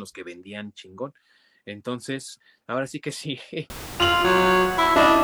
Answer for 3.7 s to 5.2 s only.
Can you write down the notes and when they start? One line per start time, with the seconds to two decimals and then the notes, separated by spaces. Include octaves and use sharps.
4.00 F4 F7 F#7
4.24 F#3
4.78 E4
4.96 D4 E4 D#5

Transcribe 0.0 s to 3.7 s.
los que vendían chingón. Entonces, ahora sí que sí,